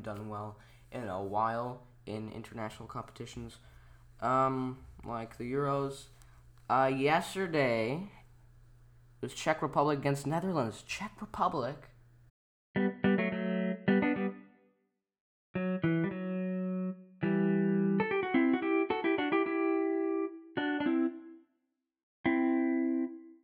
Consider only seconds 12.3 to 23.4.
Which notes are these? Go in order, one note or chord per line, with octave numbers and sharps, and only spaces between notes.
G3 B3
G3 B3
F#3 A3
F#3 A3
G3 B3
B3 D4
G3 B3
F#3
E3
G3
F#3
E3 G3
A4
G4
F#4
C4 E4
F#4
E4 G4
F#4 A4
E4 G4
D4 F#4
E4 G4
E4 G4
D4 F#4
D4
C4 E4
C4 E4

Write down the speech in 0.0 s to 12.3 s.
done well in a while in international competitions, um, like the Euros. Uh, yesterday it was Czech Republic against Netherlands. Czech Republic